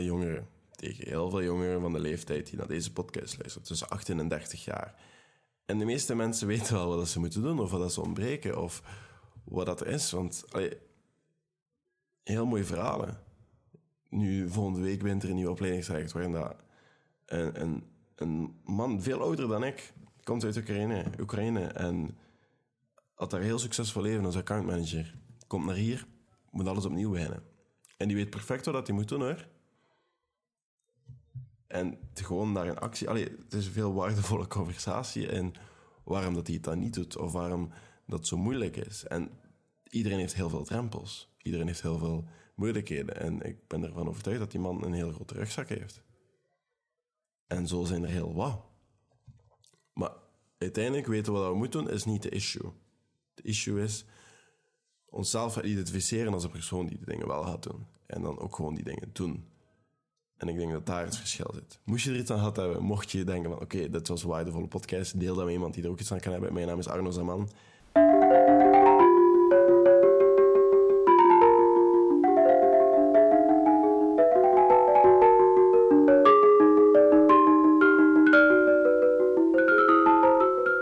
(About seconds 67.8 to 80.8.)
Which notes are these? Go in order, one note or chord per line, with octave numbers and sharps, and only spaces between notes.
D4 E5
F5
G4
F#5
C5 F5
D4 F5
F#5
G4
G5
G4 A#5
F4 B5
F4
F4
C#5
F4
C#5
G4
G4
G4
G4
G4
G4
F4 B5
A#5
F4
A5
A#4 A#5
F4
F4
F4
D4
F#5
G4
E5
C5 F5
G4 F5
E5
G4
E5
D4
G#4 E5
D#4 F5
D#4 F#5
D#4 G#5
G#4
D#4
B4 E5
F5
F#4
G5
F#4 G#5
B4 A5
D5
G#5
F#4
A#4 A5
F#4
F#4
A#4
D4
C#5
G#4 D6
G#4
D#4
G#4
D5
D#4
G4 C6
D#4
D#4
G4 F6
D#4
D#4
F#6
D5 F6
F#4
D5
B4
B4
F#4
E4
C5 F#6
G#4 F6
E6
E4 D#6
E4 A5
C5 A#5
F#4 E6
B4
F6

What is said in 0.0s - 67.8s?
jongeren tegen. Heel veel jongeren van de leeftijd die naar deze podcast luisteren, tussen 18 en 30 jaar. En de meeste mensen weten wel wat ze moeten doen, of wat ze ontbreken, of wat dat is. Want heel mooie verhalen. Nu, volgende week wint er een nieuwe opleidingstraject waarin dat een, een, een man, veel ouder dan ik, komt uit Oekraïne, Oekraïne en had daar heel succesvol leven als accountmanager. Komt naar hier, moet alles opnieuw beginnen. En die weet perfect wat hij moet doen hoor. En gewoon daar een actie... Allee, het is een veel waardevolle conversatie en waarom dat hij het dan niet doet of waarom dat zo moeilijk is. En iedereen heeft heel veel drempels. Iedereen heeft heel veel moeilijkheden. En ik ben ervan overtuigd dat die man een heel grote rugzak heeft. En zo zijn er heel wat. Maar uiteindelijk weten we wat we moeten doen, is niet de issue. De issue is onszelf identificeren als een persoon die de dingen wel gaat doen. En dan ook gewoon die dingen doen. En ik denk dat daar het verschil zit. Moest je er iets aan gehad hebben, mocht je denken van oké, dit was een waardevolle podcast, deel dat met iemand die er ook iets aan kan hebben. Mijn naam is Arno Zaman.